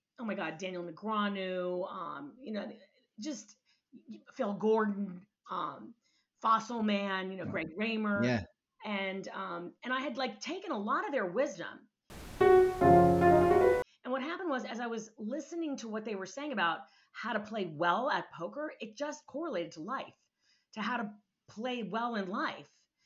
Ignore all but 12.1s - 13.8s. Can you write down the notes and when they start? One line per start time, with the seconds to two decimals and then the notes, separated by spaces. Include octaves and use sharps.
12.41 F#4
12.81 F#2 C#3 F3 F4
13.21 F4
13.31 D#4
13.41 F4
13.50 F#4
13.61 B4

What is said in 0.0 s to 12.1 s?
oh my God, Daniel Negreanu, um, you know, just Phil Gordon, um, Fossil Man, you know, Greg Raymer. Yeah. And um, and I had like taken a lot of their wisdom.